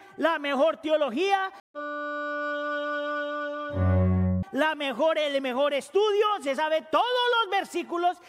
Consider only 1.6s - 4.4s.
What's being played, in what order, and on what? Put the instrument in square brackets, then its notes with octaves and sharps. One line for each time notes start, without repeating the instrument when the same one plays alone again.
[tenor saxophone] D4
[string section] F#2 F#3